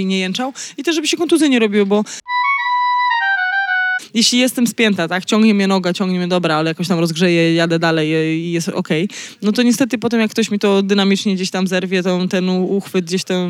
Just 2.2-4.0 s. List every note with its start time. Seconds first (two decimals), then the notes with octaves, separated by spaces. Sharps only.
2.28 B5
2.43 C#6
2.58 B5
3.10 A#5
3.20 G5
3.37 F#5
3.51 G5
3.67 F#5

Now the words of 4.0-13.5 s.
jeśli jestem spięta, tak, ciągnie mnie noga, ciągnie mnie dobra, ale jakoś tam rozgrzeję, jadę dalej e, i jest okej, no to niestety potem jak ktoś mi to dynamicznie gdzieś tam zerwie, ten uchwyt gdzieś